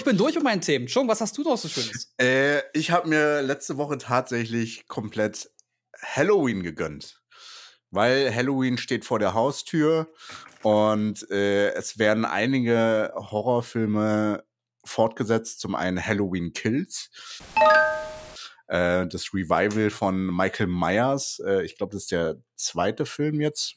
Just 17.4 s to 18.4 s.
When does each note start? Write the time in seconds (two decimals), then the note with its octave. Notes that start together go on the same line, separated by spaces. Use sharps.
17.57 A5
17.61 D#5
17.66 D#6
17.70 G#6
17.75 G6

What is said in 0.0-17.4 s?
bin durch mit meinen Themen. Schon, was hast du noch so Schönes? Äh, ich habe mir letzte Woche tatsächlich komplett Halloween gegönnt. Weil Halloween steht vor der Haustür und äh, es werden einige Horrorfilme fortgesetzt. Zum einen Halloween Kills,